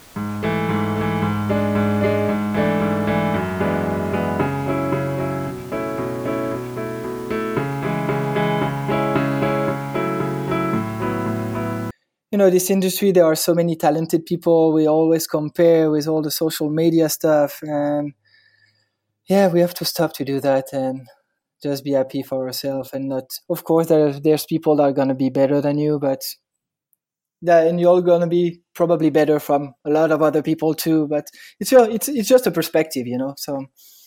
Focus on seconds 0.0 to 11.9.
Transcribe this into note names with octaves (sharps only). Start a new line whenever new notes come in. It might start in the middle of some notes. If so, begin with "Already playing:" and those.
G#2
E3 A3
G#2
E3 A3
G#2
G#3 D4
G#2
G#3 D4
G#2
E3 A3 D4
G#2
E3 A3 D4
F#2
E3 G#3 B3 D4
F#2
E3 G#3 B3 D4
C#3
F#3 C#4 E4
C#3
F#3 C#4 E4
B2
A3 C#4 E4
B2
A3 C#4 E4
B2
A3 E4
B2
A3 E4
C#3
E3 G#3
C#3
E3 G#3
C#3
G#3 C#4 E4
C#3
G#3 C#4 E4
C#3
F#3 A3 E4
C#3
F#3 A3 E4
A2
F#3 B3 E4
A2
F#3 B3 E4